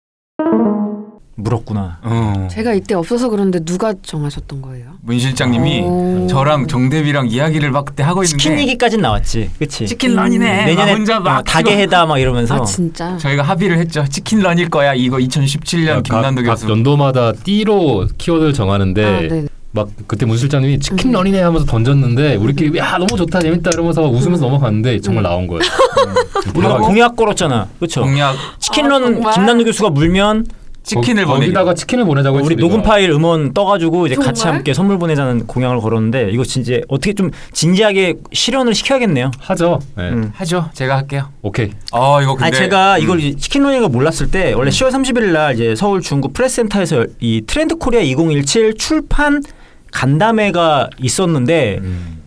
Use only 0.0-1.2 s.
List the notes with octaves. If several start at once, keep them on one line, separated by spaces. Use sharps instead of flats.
D#4
E4
A3
A#3
G#3